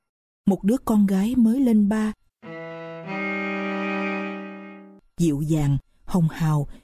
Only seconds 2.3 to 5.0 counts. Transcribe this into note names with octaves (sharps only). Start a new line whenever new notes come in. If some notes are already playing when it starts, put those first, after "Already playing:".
E3
G3 C#4 D#4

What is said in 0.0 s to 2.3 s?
Một đứa con gái mới lên ba,